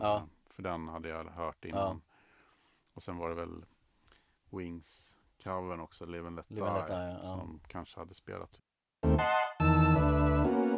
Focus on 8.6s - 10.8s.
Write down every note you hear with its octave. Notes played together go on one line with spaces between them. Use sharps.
D#2 A3 C4
D#5 F#5 A5 C6
E2 D#3 A5 E6
D2 D4 B4 E5
A#3 B3 C#4 F#4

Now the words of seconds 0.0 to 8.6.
Ja. För den hade jag hört innan. Och sen var det väl Wings covern också. Live and Let Live and Let Die. Ja, ja. Som kanske hade spelats